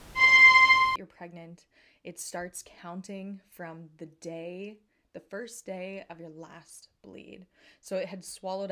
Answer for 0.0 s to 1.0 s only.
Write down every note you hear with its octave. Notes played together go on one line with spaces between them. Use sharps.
C6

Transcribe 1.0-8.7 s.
you're pregnant, it starts counting from the day, the first day of your last bleed. So it had swallowed